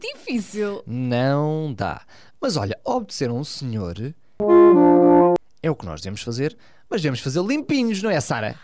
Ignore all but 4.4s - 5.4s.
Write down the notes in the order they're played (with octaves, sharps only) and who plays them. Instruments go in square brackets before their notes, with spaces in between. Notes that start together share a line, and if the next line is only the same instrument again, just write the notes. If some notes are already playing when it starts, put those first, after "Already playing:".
Already playing: [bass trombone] G#3
[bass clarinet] F4
[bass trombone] F3 [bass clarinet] D4
[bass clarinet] D4
F4